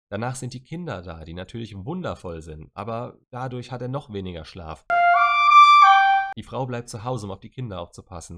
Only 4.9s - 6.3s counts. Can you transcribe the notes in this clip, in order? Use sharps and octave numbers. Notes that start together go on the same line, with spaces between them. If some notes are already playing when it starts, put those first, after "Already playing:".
Already playing: F5
D6
D6
G5